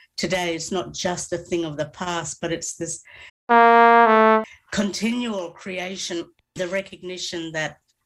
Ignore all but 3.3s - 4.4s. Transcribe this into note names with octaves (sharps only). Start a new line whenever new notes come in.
A#3
A3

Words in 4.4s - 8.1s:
continual creation, the recognition that